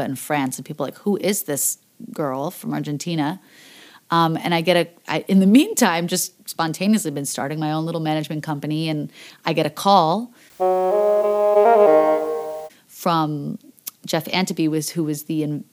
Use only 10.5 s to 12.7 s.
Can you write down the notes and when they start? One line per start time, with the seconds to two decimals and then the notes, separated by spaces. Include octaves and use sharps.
10.60 F#3
10.92 G#3
11.23 G#3
11.55 G#3
11.65 A#3
11.75 G#3
11.87 D#3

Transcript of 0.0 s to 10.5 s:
in France. And people are like, who is this girl from Argentina? Um, and I get a, I, in the meantime, just spontaneously been starting my own little management company. And I get a call